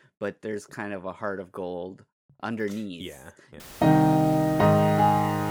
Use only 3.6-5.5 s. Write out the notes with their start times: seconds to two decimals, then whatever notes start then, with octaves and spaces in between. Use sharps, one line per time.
3.81 C2 C3 D#3 D#4 D#5
4.59 G#2 D#3 D#4 D#5
4.98 G#4